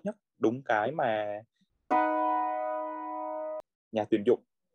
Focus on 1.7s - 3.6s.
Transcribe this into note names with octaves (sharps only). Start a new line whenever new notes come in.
D#4 B4 D#5 F#5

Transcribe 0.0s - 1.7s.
nhất đúng cái mà